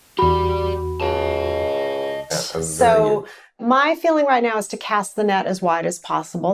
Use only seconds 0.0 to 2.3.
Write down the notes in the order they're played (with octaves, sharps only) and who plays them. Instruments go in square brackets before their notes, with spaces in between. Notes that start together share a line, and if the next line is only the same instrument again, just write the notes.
[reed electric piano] E2 F#4 [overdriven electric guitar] G4 D5 [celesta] B5
[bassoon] C#2 [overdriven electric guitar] D#5 A5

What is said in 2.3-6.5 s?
So. Good my feeling right now is to cast the net as wide as possible.